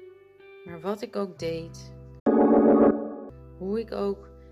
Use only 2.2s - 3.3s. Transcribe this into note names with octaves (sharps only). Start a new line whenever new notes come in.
A3 A#3 C#4 D4 F#4 G#4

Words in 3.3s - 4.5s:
hoe ik ook